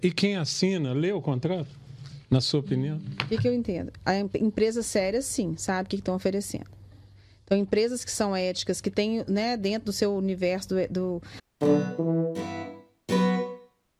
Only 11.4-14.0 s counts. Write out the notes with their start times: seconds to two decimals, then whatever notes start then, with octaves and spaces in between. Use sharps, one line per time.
11.61 B2 D3 F#3 B3
11.99 E3
12.35 G2 E3 B3 E4
13.09 F#3 B3 F#4 B4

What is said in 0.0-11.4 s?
E quem assina, lê o contrato? Na sua opinião? O que, que eu entendo? A empresa séria, sim, sabe o que estão oferecendo. Então, empresas que são éticas, que têm né, dentro do seu universo do, do